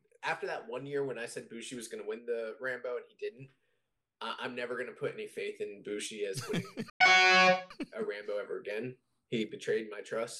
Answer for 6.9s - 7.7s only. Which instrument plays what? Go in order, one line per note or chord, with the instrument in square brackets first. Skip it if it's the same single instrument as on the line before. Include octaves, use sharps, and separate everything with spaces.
[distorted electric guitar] C#5 F#5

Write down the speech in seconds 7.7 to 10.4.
a Rambo ever again. He betrayed my trust.